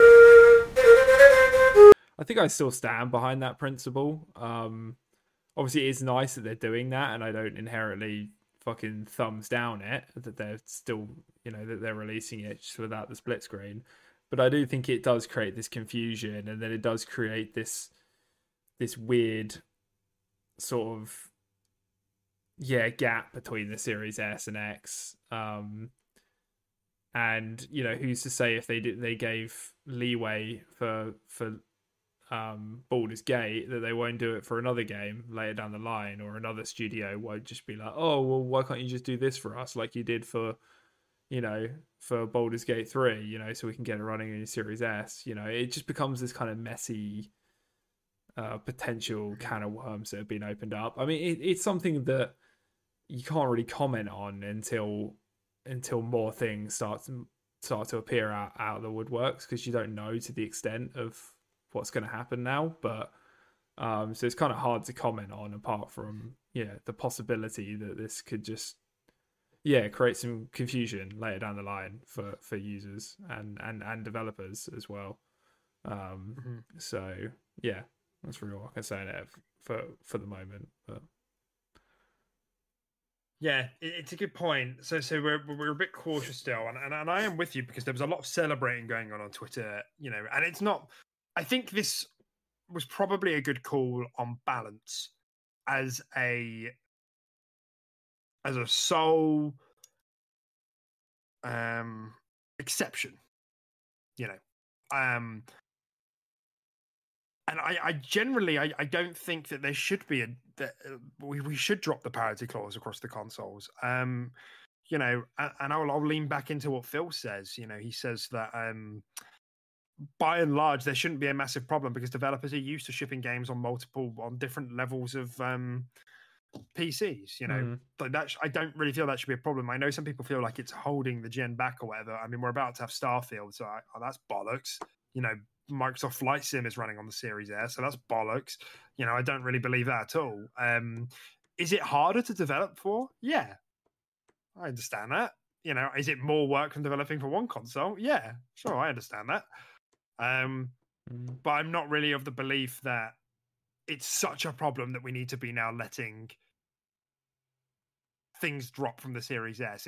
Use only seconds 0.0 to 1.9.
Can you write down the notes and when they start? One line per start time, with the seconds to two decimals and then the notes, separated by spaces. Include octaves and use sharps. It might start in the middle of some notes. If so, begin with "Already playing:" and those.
Already playing: A#4
0.77 C5
0.85 A#4
0.96 C5
1.07 C5
1.19 C#5
1.30 C5
1.52 C5
1.75 G#4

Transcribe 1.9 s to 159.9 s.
I think I still stand behind that principle. Um, obviously, it is nice that they're doing that, and I don't inherently fucking thumbs down it that they're still, you know, that they're releasing it just without the split screen. But I do think it does create this confusion, and then it does create this this weird sort of yeah gap between the Series S and X. Um, and you know, who's to say if they did they gave leeway for for um Baldur's Gate that they won't do it for another game later down the line or another studio won't just be like, oh well, why can't you just do this for us like you did for you know for Baldur's Gate three, you know, so we can get it running in Series S. You know, it just becomes this kind of messy uh, potential can of worms that have been opened up. I mean, it, it's something that you can't really comment on until until more things start to start to appear out, out of the woodworks because you don't know to the extent of what's going to happen now. But um, so it's kind of hard to comment on apart from yeah the possibility that this could just yeah create some confusion later down the line for for users and and and developers as well. Um, Mm-hmm. So yeah, that's really all I can say there for for the moment. But Yeah, it's a good point. So, so we're we're a bit cautious still, and, and and I am with you because there was a lot of celebrating going on on Twitter, you know, and it's not. I think this was probably a good call on balance as a as a sole um exception, you know, um. And I, I generally, I, I don't think that there should be a that uh, we, we should drop the parity clause across the consoles. Um, you know, and, and I'll, I'll lean back into what Phil says. You know, he says that um, by and large there shouldn't be a massive problem because developers are used to shipping games on multiple on different levels of um, PCs. You know, Mhm. but that sh- I don't really feel that should be a problem. I know some people feel like it's holding the gen back or whatever. I mean, we're about to have Starfield, so I, oh, that's bollocks. You know, Microsoft Flight Sim is running on the Series S, so that's bollocks. You know, I don't really believe that at all. Um, is it harder to develop for? Yeah, I understand that. You know, is it more work than developing for one console? Yeah, sure, I understand that. Um, mm, but I'm not really of the belief that it's such a problem that we need to be now letting things drop from the Series S.